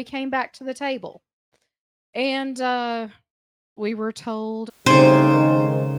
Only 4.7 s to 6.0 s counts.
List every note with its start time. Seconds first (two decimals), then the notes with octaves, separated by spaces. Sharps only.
4.86 A2 C#3 G3 C4 D#4 C5 D5 G#5
5.30 D#3 G#3